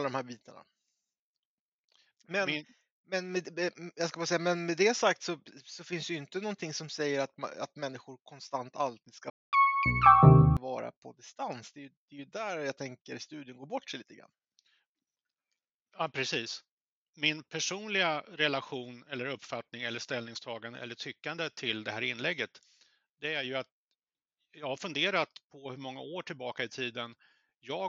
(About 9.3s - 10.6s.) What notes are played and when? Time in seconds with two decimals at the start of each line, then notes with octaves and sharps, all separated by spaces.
9.53 C#6 C#7
9.83 B1 C#7
10.02 G5 C#6 D6 E6
10.23 D2 C3 D#3
10.41 D#2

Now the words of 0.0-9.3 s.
alla de här bitarna. Men, Min men, med, jag ska bara säga, men med det sagt så, så finns ju inte någonting som säger att, att människor konstant alltid ska